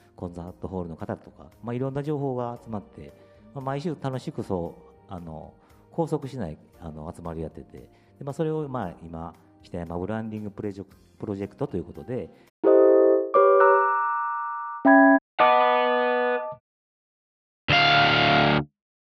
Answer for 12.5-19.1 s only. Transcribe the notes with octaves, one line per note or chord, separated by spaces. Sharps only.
E4 G4 A4 C5 D#5
G4 B4 C#5 D6
A#5 D6 E6 F#6
C#4 E5 G5 B5 G#6
B4 D#5 F#5 A5 D6
D2 F5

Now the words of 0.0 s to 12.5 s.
コンサートホールの方とか、まあ、いろんな情報が集まって、まあ、毎週楽しくそうあの拘束しないあの集まりをやっててで、まあ、それをまあ今北山ブランディングプロジェクトということで